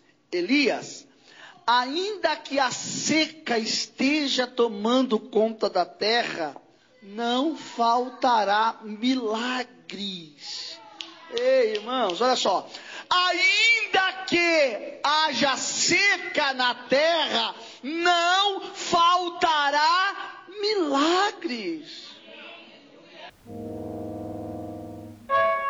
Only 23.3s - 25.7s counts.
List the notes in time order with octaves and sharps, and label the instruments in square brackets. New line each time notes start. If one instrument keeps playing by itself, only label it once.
[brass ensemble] E2 G#2 A#3
[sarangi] C#5 [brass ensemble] E5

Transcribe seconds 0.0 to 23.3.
Elias, ainda que a seca esteja tomando conta da terra, não faltará milagres. Ei, irmãos, olha só. Ainda que haja seca na terra, não faltará milagres.